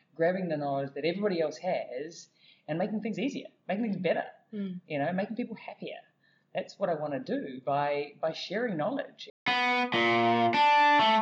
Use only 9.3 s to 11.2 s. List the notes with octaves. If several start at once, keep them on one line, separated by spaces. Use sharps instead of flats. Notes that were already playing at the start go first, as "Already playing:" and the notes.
B3
A#2
D4
A3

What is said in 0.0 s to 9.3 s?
grabbing the knowledge that everybody else has and making things easier, making things better. Mm. You know, making people happier. That's what I want to do by by sharing knowledge.